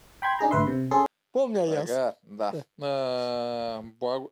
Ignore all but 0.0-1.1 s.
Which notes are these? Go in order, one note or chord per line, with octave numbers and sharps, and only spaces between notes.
G5 B5 C6 G#6
D4 D#4 G#4 A#5
G#1 D2 D3 B4 E5 C6
C3
C#4 G#4 A4 C6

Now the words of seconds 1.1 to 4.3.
Помня и аз. Да. А, благо...